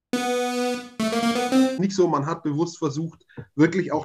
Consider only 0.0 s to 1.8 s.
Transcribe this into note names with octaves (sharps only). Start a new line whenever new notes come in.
B3
A3
A#3
A#3
B3
C4